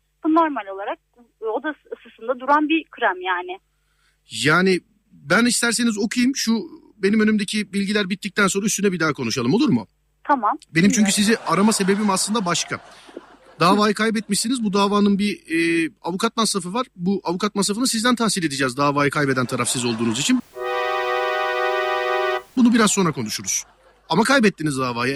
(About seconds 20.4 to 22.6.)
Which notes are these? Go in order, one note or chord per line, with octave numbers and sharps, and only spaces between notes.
F#4 G4 B4 D#5